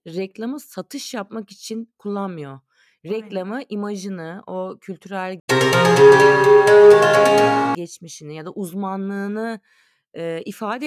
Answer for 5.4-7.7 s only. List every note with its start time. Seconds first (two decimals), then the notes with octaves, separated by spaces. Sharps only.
5.49 C3 A#4
5.61 A#4
5.73 F3 A#4
5.85 G#4
5.96 C#3 G4
6.12 G4
6.20 G3
6.44 C#3
6.67 G#3
6.90 D#3 G4
7.02 F4
7.14 G#3 C#4
7.25 C#4
7.38 A#2